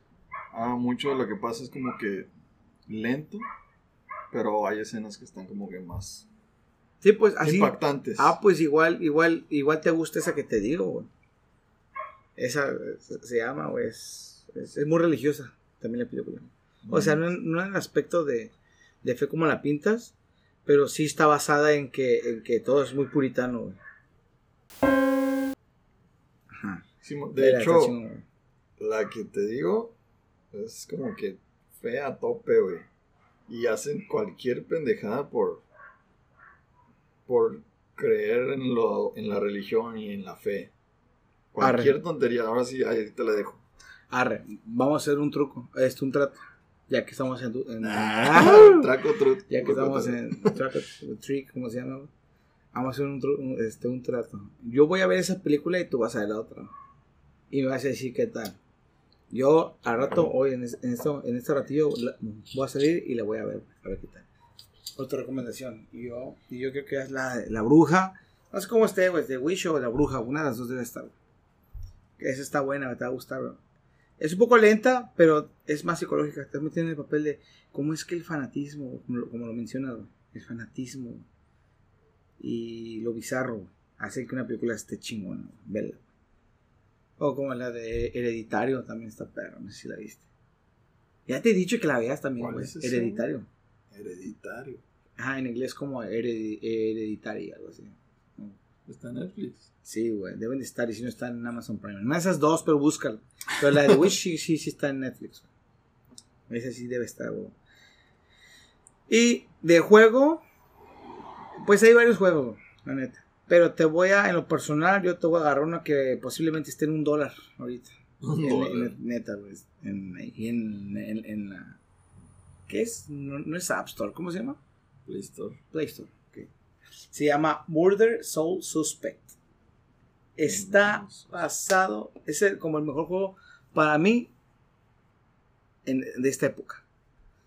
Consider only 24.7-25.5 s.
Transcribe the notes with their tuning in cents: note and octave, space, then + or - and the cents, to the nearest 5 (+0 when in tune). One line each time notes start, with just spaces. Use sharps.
C#4 -35 C5 +0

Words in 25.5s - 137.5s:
Ajá. Sí, de hecho. La que te digo es como que fea a tope, güey. Y hacen cualquier pendejada por. por creer en, lo, en la religión y en la fe. Cualquier Arre. tontería. Ahora sí, ahí te la dejo. Arre, vamos a hacer un truco, este, un trato. Ya que estamos en... en- Traco tru- Ya que estamos en track or treat, ¿cómo se llama? Vamos a hacer un, un- este, un trato. Yo voy a ver esa película y tú vas a ver la otra. Y me vas a decir qué tal. Yo al rato, hoy en, es- en esto, en este ratillo, la- voy a salir y la voy a ver. A ver qué tal. Otra recomendación. Y yo, y yo creo que es la, la bruja. No sé cómo esté, güey. De Wish o la bruja. Una de las dos debe estar. Esa está buena, me te va a gustar, bro. Es un poco lenta, pero es más psicológica. Te metiendo en el papel de cómo es que el fanatismo, como lo, como lo mencionas, el fanatismo y lo bizarro güey, hace que una película esté chingona. Vela. O como la de Hereditario, también está perro, no sé si la viste. Ya te he dicho que la veas también, ¿Cuál güey. es Hereditario. Hereditario. Ajá, en inglés como heredi- hereditario, algo así. Está en Netflix. Sí, güey, deben de estar y si no están en Amazon Prime. De esas dos, pero búscala. Pero la de Wish sí, sí, sí está en Netflix. güey. Esa sí debe estar, güey. Y de juego, pues hay varios juegos, la neta. Pero te voy a, en lo personal, yo te voy a agarrar una que posiblemente esté en un dólar ahorita. Un En- dólar. en- neta, güey. En- en la. ¿Qué es? No, no es App Store, ¿cómo se llama? Play Store. Play Store. Se llama Murder Soul Suspect. Está basado, es el- como el mejor juego para mí en- de esta época.